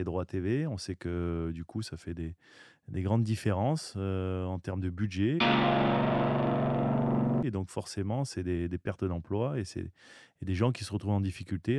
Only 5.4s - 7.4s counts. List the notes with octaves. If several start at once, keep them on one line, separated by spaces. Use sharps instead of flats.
C#2 A#2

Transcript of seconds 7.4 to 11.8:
Et donc, forcément, c'est des, des, pertes d'emploi et c'est des gens qui se retrouvent en difficulté.